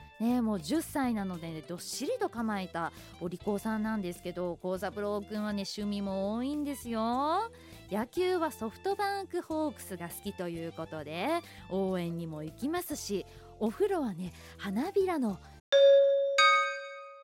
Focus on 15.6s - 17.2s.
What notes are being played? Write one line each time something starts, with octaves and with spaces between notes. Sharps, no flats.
C#5
D#6 G6 C#7 D#7